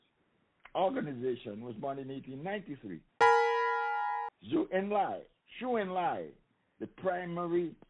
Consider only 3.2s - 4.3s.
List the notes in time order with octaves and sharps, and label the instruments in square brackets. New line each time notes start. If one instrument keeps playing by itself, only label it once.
[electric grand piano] A#4 G#5 B5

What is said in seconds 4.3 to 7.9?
Zhu Enlai, Zhou Enlai, the primary